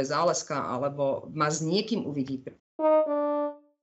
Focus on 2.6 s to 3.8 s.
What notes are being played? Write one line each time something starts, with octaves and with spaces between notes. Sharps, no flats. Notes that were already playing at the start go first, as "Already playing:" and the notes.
D#4
D4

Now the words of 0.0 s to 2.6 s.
záleska, alebo ma s niekým uvidí.